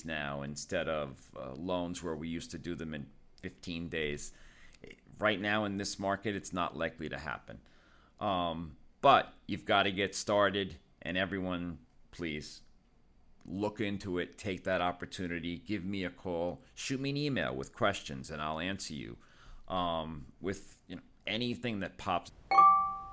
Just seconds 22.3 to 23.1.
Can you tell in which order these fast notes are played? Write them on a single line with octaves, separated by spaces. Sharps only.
G5 C#6 D6